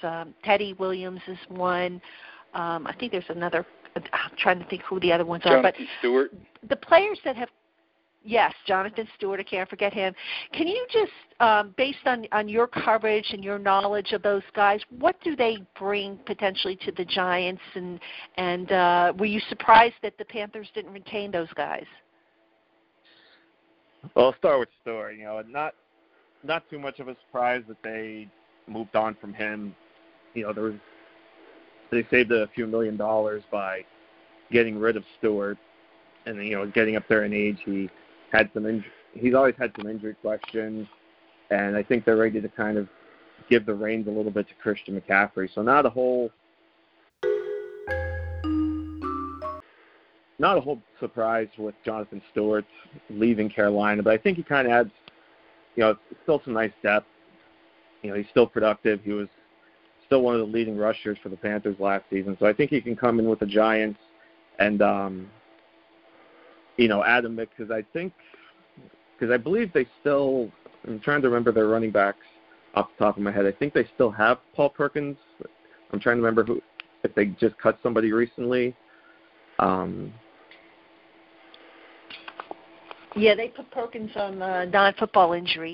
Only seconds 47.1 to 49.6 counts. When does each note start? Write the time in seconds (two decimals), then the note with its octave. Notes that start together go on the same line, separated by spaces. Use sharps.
47.23 F#4 G#4 B4
47.87 E2 C5 G#6
48.44 D#4
49.02 C#4 F#4 D6 E6
49.42 D#5 C#6